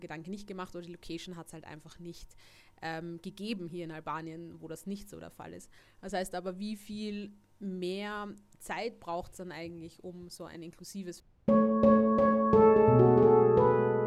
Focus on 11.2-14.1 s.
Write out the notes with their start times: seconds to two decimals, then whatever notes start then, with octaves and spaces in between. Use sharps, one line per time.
11.48 A3 C#5
11.83 A3 C#5
12.18 A3 C#5
12.53 G#3 A4
12.76 G#4
12.88 B2
12.99 F#4
13.18 G#4
13.23 G#3 A4
13.57 G#3 B4